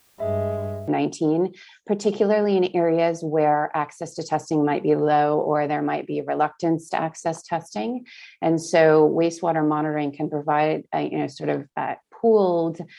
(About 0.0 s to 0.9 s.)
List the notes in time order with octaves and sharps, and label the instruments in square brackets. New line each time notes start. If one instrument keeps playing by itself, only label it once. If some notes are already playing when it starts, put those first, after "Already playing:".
[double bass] G2 [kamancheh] G#3 [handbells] E5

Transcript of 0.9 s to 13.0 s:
nineteen, particularly in areas where access to testing might be low or there might be reluctance to access testing. And so, wastewater monitoring can provide, a, you know, sort of uh, pooled